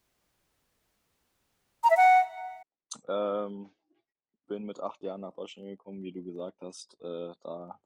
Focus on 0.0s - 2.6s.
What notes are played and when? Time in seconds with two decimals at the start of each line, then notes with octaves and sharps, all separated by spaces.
1.84 A#5
1.90 E5
1.97 F#5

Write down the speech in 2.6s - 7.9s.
Ähm, bin mit acht Jahren nach Deutschland gekommen, wie du gesagt hast, äh, da